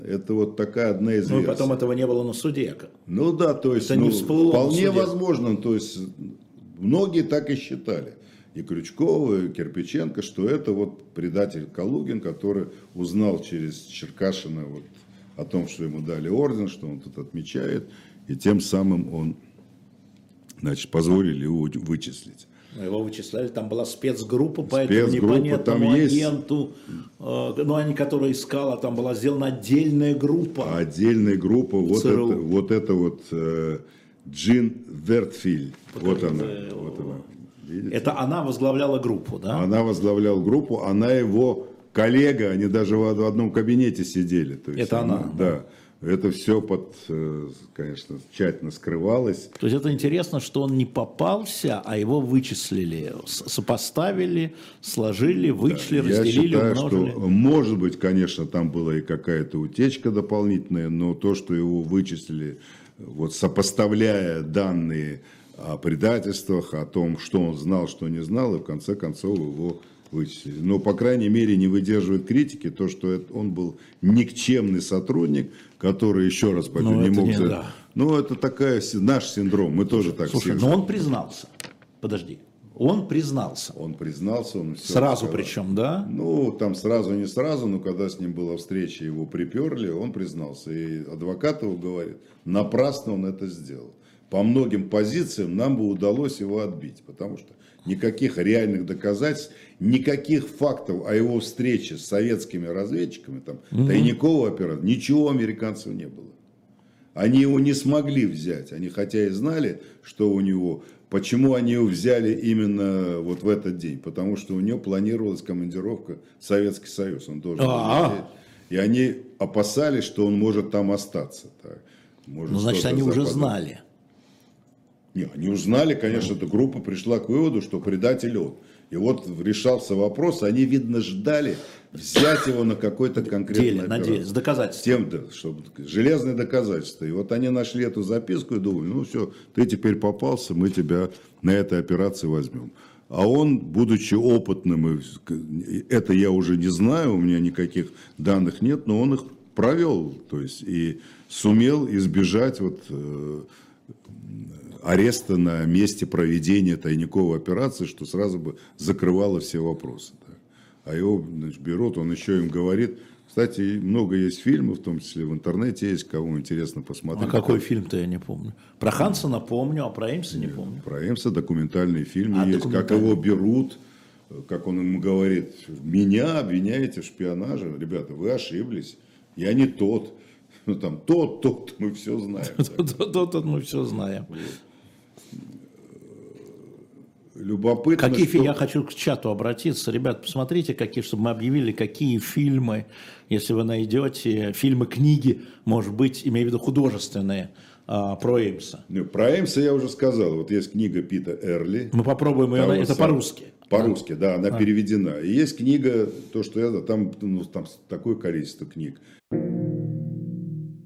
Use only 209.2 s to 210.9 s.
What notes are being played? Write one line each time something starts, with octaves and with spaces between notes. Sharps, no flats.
A#2 D#3 F3